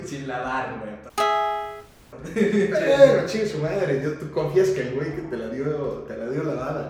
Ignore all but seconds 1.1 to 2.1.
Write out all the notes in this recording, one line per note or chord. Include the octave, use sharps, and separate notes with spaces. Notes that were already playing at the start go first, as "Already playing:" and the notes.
G#4 E5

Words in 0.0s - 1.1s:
Sin lavar, güey.